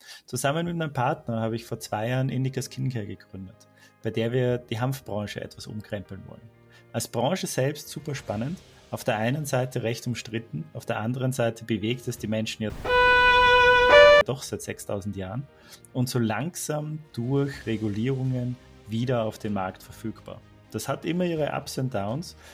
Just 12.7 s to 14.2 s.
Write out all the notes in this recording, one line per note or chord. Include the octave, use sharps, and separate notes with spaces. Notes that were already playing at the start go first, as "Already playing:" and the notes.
B4
D5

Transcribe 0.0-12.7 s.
Zusammen mit meinem Partner habe ich vor zwei Jahren Indica Skincare gegründet, bei der wir die Hanfbranche etwas umkrempeln wollen. Als Branche selbst super spannend, auf der einen Seite recht umstritten, auf der anderen Seite bewegt es die Menschen ja